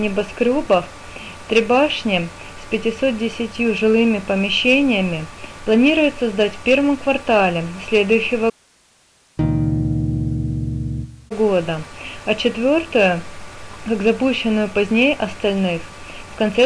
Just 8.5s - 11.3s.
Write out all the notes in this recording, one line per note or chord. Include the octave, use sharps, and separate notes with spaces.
C#2 A#2 D#3